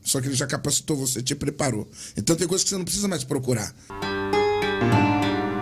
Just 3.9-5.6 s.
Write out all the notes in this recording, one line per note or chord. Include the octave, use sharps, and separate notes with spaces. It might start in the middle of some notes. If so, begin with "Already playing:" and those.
Already playing: G2
G3
G#4
G3
A#2
G#2 D4
G3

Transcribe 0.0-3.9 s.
Só que ele já capacitou você, te preparou. Então tem coisas que você não precisa mais procurar.